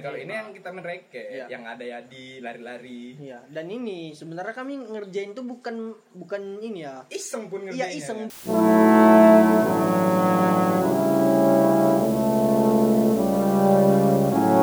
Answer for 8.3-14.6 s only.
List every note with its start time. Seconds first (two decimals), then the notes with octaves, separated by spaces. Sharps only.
8.46 B1 B2 F#3 A3 E4
9.63 A1 G2 F#3
10.81 D2 C#3 G3 C#4 E4
11.97 C#2 B2 A3
13.15 C#2 C#3 G3
14.32 A2 F#3 C#4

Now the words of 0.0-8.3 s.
Kalau ini yang kita main racket, Iya. yang ada ya di lari-lari. Iya, dan ini sebenarnya kami ngerjain tuh bukan bukan ini ya. Iseng pun Iya ngerjainnya, iseng kan?